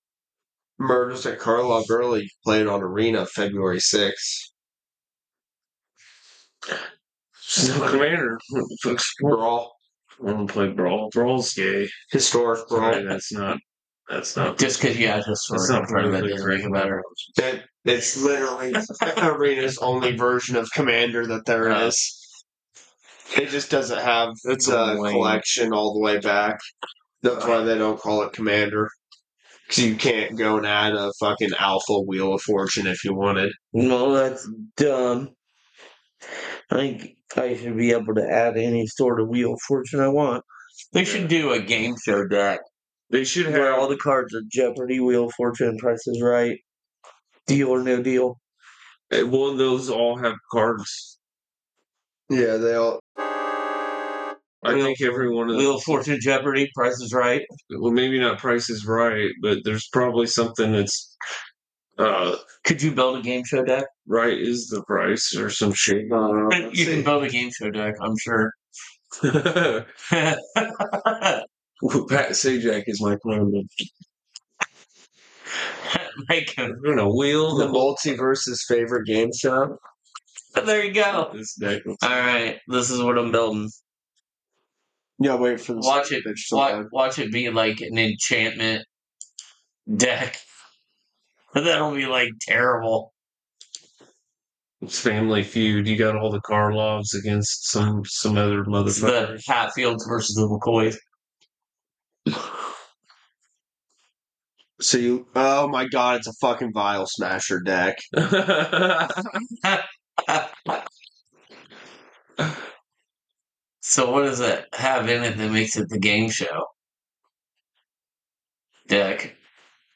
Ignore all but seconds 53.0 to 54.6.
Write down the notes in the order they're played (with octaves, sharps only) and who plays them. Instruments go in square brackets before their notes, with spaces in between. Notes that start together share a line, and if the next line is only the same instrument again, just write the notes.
[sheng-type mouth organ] D4 D#4 G4 G#4 C5 C#5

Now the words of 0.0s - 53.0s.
Murders at Karlov early, you play it on Arena February 6th. Commander. Brawl. I want to play Brawl. Brawl's gay. Historic Brawl. Sorry, that's not that's not Just because you have That's historic not in front of it politically doesn't make it correct. better. It, it's literally Arena's only version of Commander that there Yeah. is. It just doesn't have it's a lame. collection all the way back. That's why they don't call it Commander. Because you can't go and add a fucking Alpha Wheel of Fortune if you wanted. No, that's dumb. I think I should be able to add any sort of wheel of fortune I want. They should do a game show deck They should have where all the cards are Jeopardy, Wheel of Fortune, Price is Right, Deal or No Deal. Uh, Well, those all have cards. Yeah, they all.